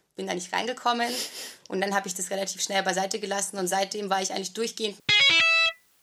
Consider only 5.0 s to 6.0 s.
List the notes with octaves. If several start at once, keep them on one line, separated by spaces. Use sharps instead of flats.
G#4
C#5
E4
E5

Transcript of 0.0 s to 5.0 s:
bin da nicht reingekommen und dann habe ich das relativ schnell beiseite gelassen und seitdem war ich eigentlich durchgehend